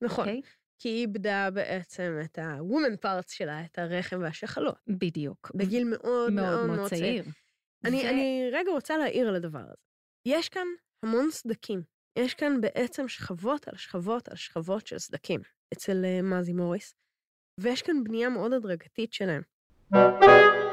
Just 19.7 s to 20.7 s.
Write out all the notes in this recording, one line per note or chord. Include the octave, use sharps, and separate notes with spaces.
B2 G3
G4
B2 G3 G#4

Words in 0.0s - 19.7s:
נכון. אוקיי? כי היא איבדה בעצם את ה-woman parts שלה, את הרחם והשחלות, בדיוק. בגיל מאוד מאוד מאוד צעיר. אני, ו- אני רגע רוצה להעיר על הדבר הזה. יש כאן המון סדקים. יש כאן בעצם שכבות על שכבות על שכבות של סדקים אצל אה, מזי מוריס, ויש כאן בנייה מאוד הדרגתית שלהם.